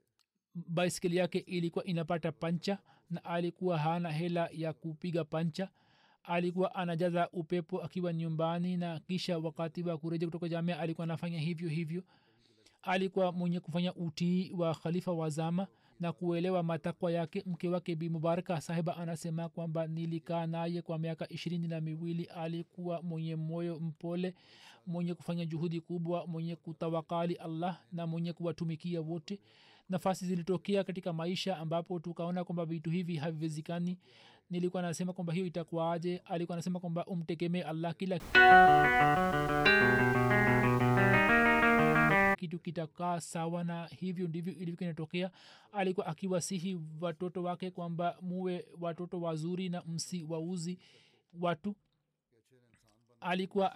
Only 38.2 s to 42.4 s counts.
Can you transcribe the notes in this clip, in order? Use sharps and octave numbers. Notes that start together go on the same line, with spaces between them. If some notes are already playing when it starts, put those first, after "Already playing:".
B3 F#4
F#3
D3
B3
D3
F#3
D3
D3
G#3 G4
B2
B2
B2
G#3
B2
B2
B2
G3
D#4
A#3
D#4
A#3
D#3
A#3
G3